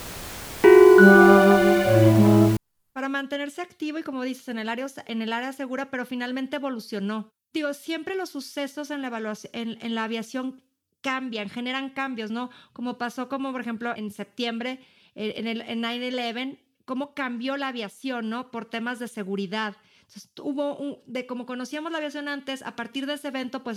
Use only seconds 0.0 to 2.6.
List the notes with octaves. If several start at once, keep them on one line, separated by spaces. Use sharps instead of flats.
F4 F#4 G#4 F#6
G3 F4 D5 F#5 F#6
A2 E4 C#5
G#3